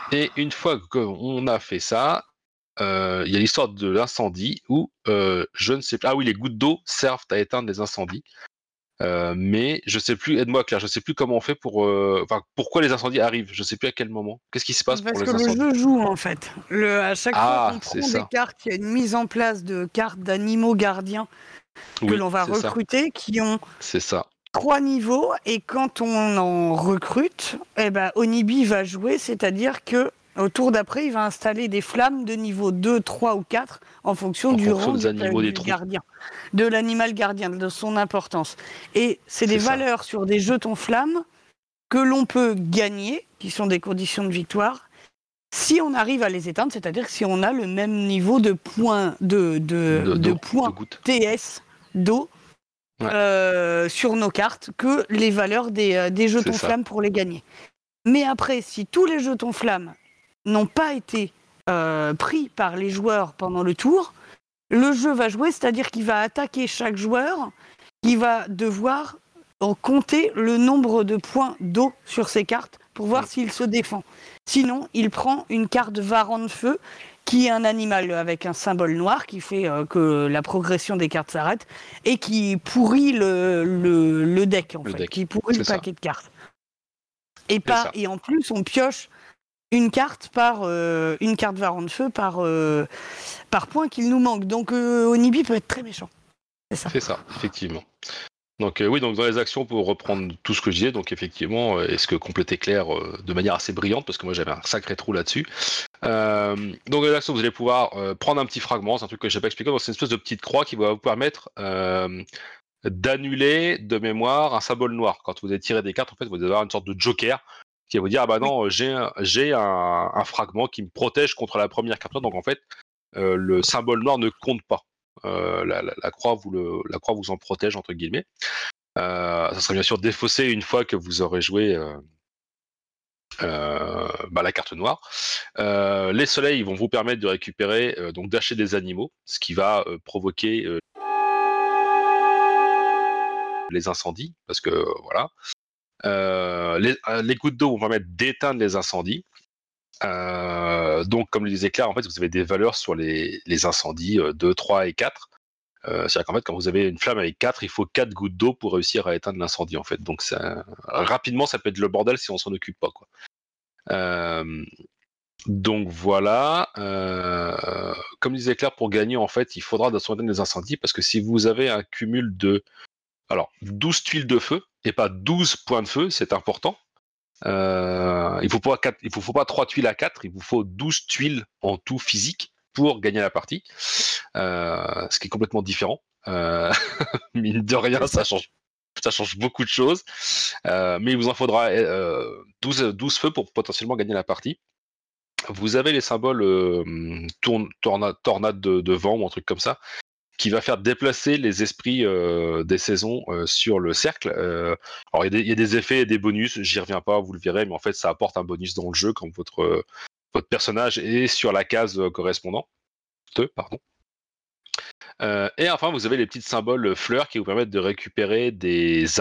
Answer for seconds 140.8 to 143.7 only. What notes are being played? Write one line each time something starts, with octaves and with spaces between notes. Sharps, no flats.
G4 G#5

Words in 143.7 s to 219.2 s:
les incendies, parce que voilà. Les, gouttes d'eau vont permettre d'éteindre les incendies. Donc, comme le disait Claire, en fait, vous avez des valeurs sur les, les incendies euh, 2, 3 et 4. Euh, C'est-à-dire qu'en fait, quand vous avez une flamme avec 4, il faut 4 gouttes d'eau pour réussir à éteindre l'incendie, en fait. Donc, rapidement, ça peut être le bordel si on s'en occupe pas, quoi. Euh, donc voilà. Euh, comme disait Claire, pour gagner, en fait, il faudra de éteindre les incendies parce que si vous avez un cumul de alors 12 tuiles de feu et pas 12 points de feu, c'est important. Il il faut, faut pas 3 tuiles à 4, il vous faut 12 tuiles en tout physique pour gagner la partie. Euh, ce qui est complètement différent. Euh, mine de rien, ça change ça change beaucoup de choses. Euh, mais il vous en faudra euh, 12, 12 feux pour potentiellement gagner la partie. Vous avez les symboles tourne, tornade, de, vent ou un truc comme ça, qui va faire déplacer les esprits des saisons sur le cercle. Alors il y, a des- il y a des effets et des bonus, j'y reviens pas, vous le verrez, mais en fait ça apporte un bonus dans le jeu quand votre, votre personnage est sur la case euh, correspondante. Pardon. Euh, et enfin, vous avez les petits symboles fleurs qui vous permettent de récupérer des